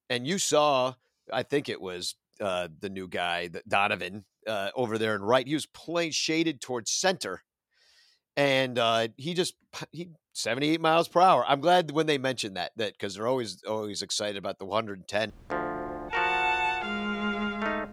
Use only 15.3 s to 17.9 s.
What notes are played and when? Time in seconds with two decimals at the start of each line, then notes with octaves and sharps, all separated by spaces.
15.50 D2 F3
16.13 F3 F#4 A#4 F#5 A5
16.85 G#3 F5
17.62 A3 D#4